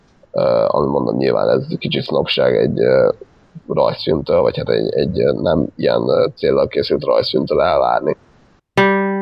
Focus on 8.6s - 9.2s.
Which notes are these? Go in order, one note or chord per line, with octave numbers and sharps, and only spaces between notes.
G3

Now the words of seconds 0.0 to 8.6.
Uh, ami mondom, nyilván ez kicsit sznopság egy uh, rajzfilmtől, vagy hát egy, egy nem ilyen célral készült rajzfilmtől elvárni.